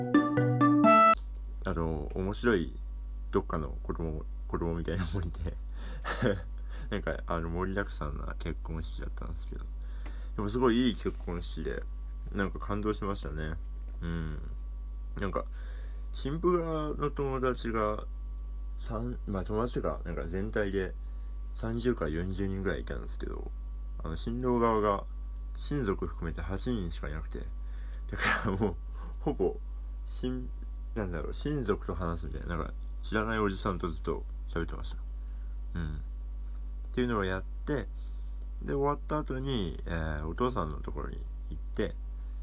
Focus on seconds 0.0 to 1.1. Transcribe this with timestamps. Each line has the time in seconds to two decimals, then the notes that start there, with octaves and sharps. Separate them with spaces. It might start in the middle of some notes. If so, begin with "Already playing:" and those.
Already playing: B2
0.14 D4
0.37 B2
0.61 D4
0.84 A3 E5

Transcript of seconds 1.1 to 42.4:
あの、面白いどっかの子供、子供みたいなもんでなんか、あの、盛りだくさんな結婚式だったんですけど、でもすごいいい結婚式で、なんか感動しましたね。うん。なんか、新婦側の友達が、三まあ友達が、なんか全体で 30から40人ぐらいいたんですけど、あの、新郎側が 親族含めて8人しかいなくて、だからもう、ほぼ、親、なんだろう、親族と話すみたいな、なんか、知らないおじさんとずっと喋ってました。うん。っていうのをやって、で、終わった後に、えー、お父さんのところに行って、